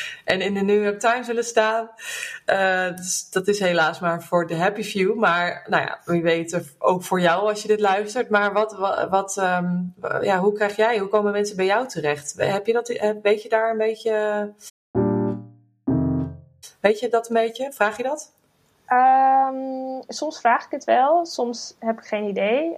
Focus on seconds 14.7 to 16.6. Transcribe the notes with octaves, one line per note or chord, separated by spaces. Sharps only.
A#2 G3 D4
F2 C3 D#3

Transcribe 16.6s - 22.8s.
weet je dat een beetje? Vraag je dat? Um, soms vraag ik het wel, soms heb ik geen idee.